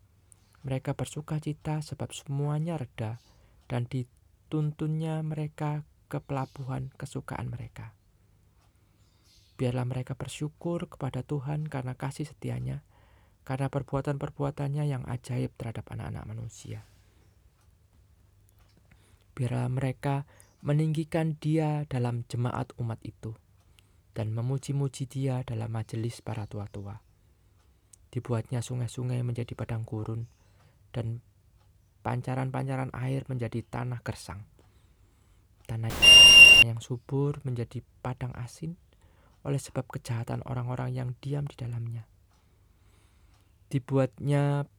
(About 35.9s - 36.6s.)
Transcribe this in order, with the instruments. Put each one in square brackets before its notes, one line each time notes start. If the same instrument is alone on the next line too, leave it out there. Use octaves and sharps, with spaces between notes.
[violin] F7